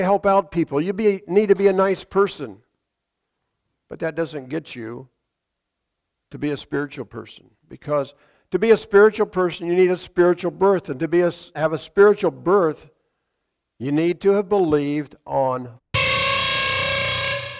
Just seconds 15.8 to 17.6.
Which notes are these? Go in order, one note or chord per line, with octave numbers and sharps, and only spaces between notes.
C5 C#5